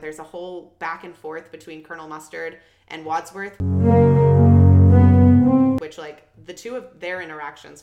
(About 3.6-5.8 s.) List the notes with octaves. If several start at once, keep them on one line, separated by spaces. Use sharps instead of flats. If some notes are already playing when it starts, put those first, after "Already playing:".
Already playing: F#2 C#3
A#3
A#3
B3
G#2 C4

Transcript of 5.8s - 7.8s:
which like the two of their interactions